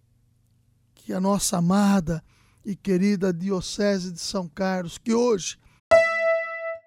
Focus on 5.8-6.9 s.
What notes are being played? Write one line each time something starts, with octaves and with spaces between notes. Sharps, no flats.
E5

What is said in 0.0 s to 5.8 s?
Que a nossa amada e querida Diocese de São Carlos, que hoje